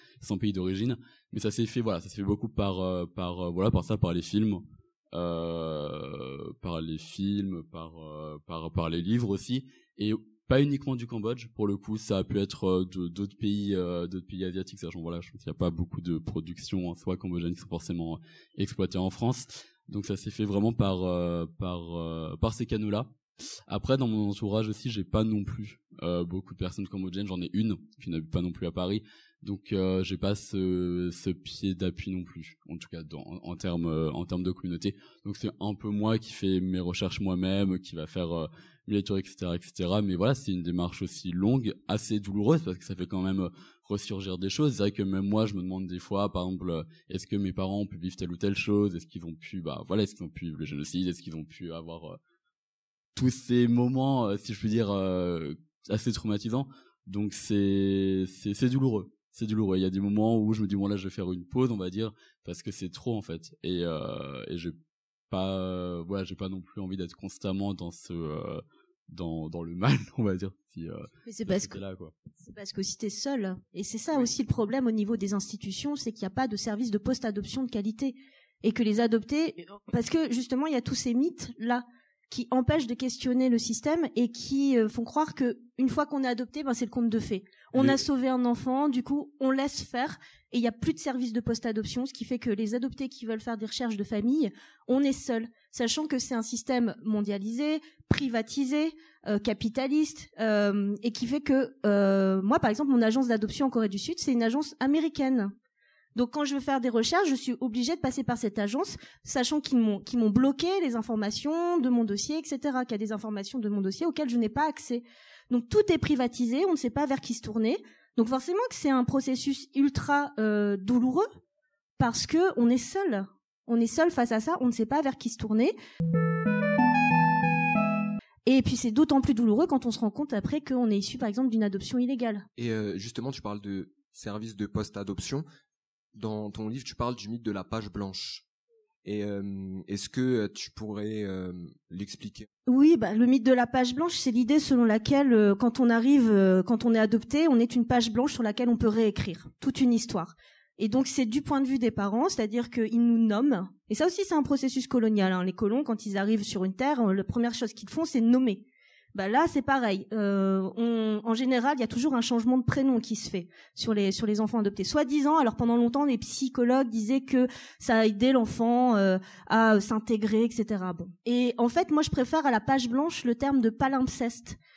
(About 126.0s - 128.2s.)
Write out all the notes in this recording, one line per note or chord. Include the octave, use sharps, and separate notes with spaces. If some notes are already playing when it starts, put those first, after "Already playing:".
Already playing: E3
E3 A4
G#3 B4
D5
B3 A5
G#5
E3 A5
E3 G#5
G#3 E5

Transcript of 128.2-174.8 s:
et puis c'est d'autant plus douloureux quand on se rend compte après qu'on est issu par exemple d'une adoption illégale. Et euh, justement, tu parles de service de post-adoption. Dans ton livre, tu parles du mythe de la page blanche. Et euh, est-ce que euh, tu pourrais euh, l'expliquer? Oui, bah, le mythe de la page blanche, c'est l'idée selon laquelle euh, quand on arrive, euh, quand on est adopté, on est une page blanche sur laquelle on peut réécrire toute une histoire. Et donc c'est du point de vue des parents, c'est-à-dire qu'ils nous nomment. Et ça aussi c'est un processus colonial. hein. Les colons, quand ils arrivent sur une terre, euh, la première chose qu'ils font, c'est nommer. Bah là c'est pareil. Euh, on, en général, il y a toujours un changement de prénom qui se fait sur les sur les enfants adoptés. Soi-disant, alors pendant longtemps, les psychologues disaient que ça a aidé l'enfant euh, à s'intégrer, etc. Bon. Et en fait, moi, je préfère à la page blanche le terme de palimpseste.